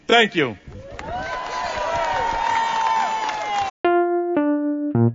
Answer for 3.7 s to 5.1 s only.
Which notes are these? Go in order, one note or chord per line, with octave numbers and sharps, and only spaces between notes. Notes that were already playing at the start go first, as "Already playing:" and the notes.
F4
D4
A#2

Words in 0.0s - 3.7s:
Thank you.